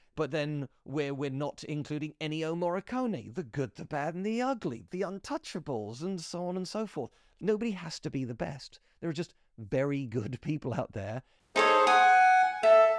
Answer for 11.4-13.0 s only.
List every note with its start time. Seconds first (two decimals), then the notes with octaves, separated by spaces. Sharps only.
11.56 D#4 G#4 A4 C5 C#5
11.87 F#5 G#5 D#6
12.63 A4 E5